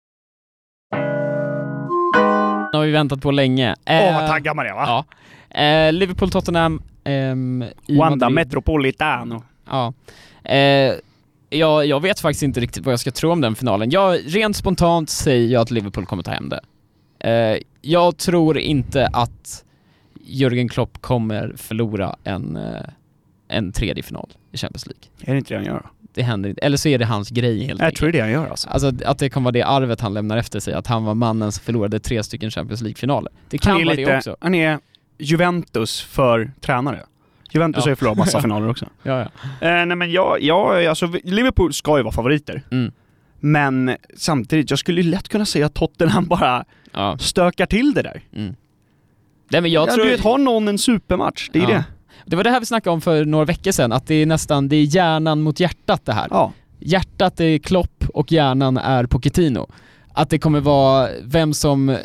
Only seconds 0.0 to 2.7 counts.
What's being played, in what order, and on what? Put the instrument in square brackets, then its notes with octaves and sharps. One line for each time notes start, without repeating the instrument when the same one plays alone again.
[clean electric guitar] C#3 E3 G#3 [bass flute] D5
[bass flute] F4 [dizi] C6
[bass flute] G#3 [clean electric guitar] D#4 F#4 G4 [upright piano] B4 F#6